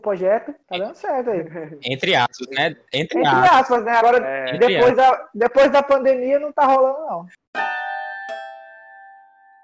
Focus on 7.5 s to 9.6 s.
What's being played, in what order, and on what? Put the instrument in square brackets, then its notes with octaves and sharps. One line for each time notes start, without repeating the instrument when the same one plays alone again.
[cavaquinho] D#5 F#5 A#5 [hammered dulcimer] G5 A5
[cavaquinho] E5